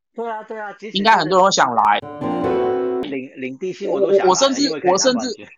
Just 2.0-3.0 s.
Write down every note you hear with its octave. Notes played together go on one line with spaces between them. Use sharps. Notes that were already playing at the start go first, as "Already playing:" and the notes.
D3
F3 A#3 C4 D4
C4 E4 F#4 A4 B4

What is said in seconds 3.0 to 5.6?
领领地薪我我甚至我甚至